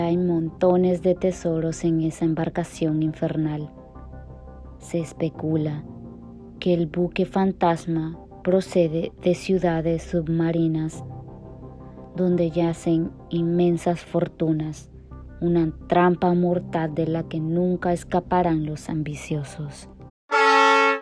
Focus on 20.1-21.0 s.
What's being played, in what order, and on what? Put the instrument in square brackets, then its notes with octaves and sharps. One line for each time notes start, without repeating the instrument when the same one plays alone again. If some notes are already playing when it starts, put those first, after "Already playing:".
[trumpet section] C#4 A4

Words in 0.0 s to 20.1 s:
hay montones de tesoros en esa embarcación infernal. Se especula que el buque fantasma procede de ciudades submarinas donde yacen inmensas fortunas, una trampa mortal de la que nunca escaparán los ambiciosos.